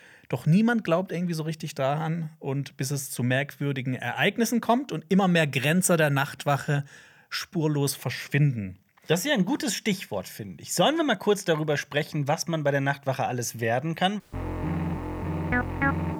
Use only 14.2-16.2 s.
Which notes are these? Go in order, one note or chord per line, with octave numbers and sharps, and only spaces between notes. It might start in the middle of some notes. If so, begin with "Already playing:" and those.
F1
F2 D#3
F1
F2 D#3
F1 B3
F2 D#3 C#4